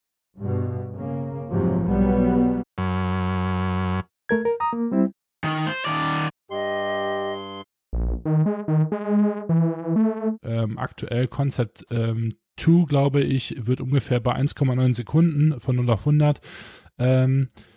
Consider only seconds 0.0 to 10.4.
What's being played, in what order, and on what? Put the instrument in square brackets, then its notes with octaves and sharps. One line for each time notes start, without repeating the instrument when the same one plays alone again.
[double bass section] G2 B2
C#3 A#3
F1 G#2 C3 F3 F#3 A#3
B1 B2 F#3 G3 B3
[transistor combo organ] F#2
[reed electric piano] A3 A#4 G#6
A#4
A#5 D#6
A#3
G3 C4 E4
[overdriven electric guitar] D#3
C5
D#3 D5
[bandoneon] G2 C6 [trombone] G4 [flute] D#5
[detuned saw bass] A#1
D#3
G#3
D#3
G#3
E3
A3